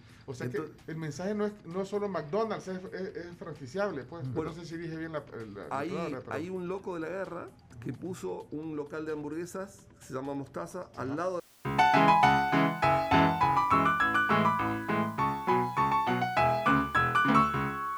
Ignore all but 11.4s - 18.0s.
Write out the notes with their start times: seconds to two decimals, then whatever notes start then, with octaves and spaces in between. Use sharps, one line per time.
11.65 C#2
11.78 F#5 A5
11.93 C#3 E3 G#3 E5 G#5
12.08 G#5 B5
12.23 C#2 F#5 A5
12.52 C#3 E3 G#3
12.82 F#1 E5 G#5
13.11 F#2 E3 G#3 F#5 A5
13.41 F#1 G#5 B5
13.57 B5 D6
13.70 F#2 E3 G#3 C#6 E6
13.85 D6 F#6
14.00 A1 E6 G#6
14.14 D6 F#6
14.29 A2 E3 G#3 C#6 E6
14.45 B5 D6
14.59 A1
14.88 A2 E3 G#3
15.18 C#2 A5 C#6
15.47 B2 F#3 G#5 B5
15.77 C#2 A5 C#6
15.91 A5 C#6
16.07 B2 F#3 F#5
16.21 F#5
16.37 E1 E5 G#5
16.66 D2 C#3 D6 F#6
16.95 E1 E6 G#6
17.15 D6 F#6
17.25 D2 C#3
17.35 C#6 E6
17.54 C#2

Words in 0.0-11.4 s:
O sea Entonces- que el mensaje no es, no solo McDonald's, es, es- es franquiciable, pues. Bueno, no sé si dije bien la, la- la Hay, palabra, pero- hay un loco de la guerra que puso un local de hamburguesas, se llama Mostaza, al lado